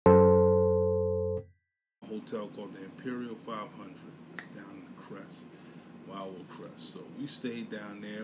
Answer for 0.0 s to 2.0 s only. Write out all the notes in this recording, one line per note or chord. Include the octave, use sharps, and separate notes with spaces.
F#2 A4 C5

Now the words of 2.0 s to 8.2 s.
hotel called the Imperial 500 It's down in the crest, Wildwood Crest. So we stayed down there.